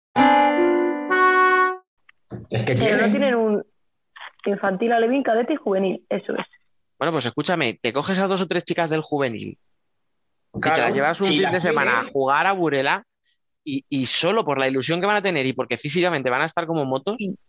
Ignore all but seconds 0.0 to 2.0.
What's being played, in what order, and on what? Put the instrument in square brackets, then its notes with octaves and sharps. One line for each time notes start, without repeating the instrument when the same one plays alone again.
[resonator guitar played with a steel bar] B3 C4 D4 [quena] G#5
[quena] F4
[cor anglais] F#4 [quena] C#6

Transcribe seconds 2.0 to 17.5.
Es que Pero no tienen- tienen un infantil, alevín, cadete y juvenil. Eso es. Bueno, pues escúchame, te coges a dos o tres chicas del juvenil y te Claro, las llevas un si fin de semana a jugar a Burela y, y solo por la ilusión que van a tener y porque físicamente van a estar como motos,